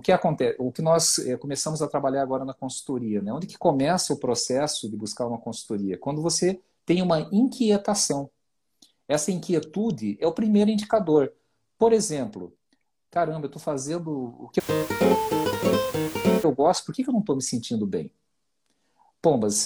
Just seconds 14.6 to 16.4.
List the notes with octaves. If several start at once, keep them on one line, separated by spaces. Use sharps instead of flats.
D#3 C5
A#4
F#3 A3 C4 G#4
A4
D#3 A4
B4
A#4
F#3 A3 C4 C#5
C5
D#3
A#4
F#3 A3 C4